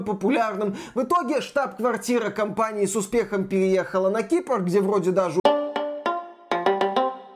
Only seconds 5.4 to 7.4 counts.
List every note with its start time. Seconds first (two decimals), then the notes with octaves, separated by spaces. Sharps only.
5.45 D4
5.76 D4
6.06 F4
6.51 F3
6.66 G3
6.81 G3
6.96 C4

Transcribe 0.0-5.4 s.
и популярным. В итоге штаб-квартира компании с успехом переехала на Кипр, где вроде даже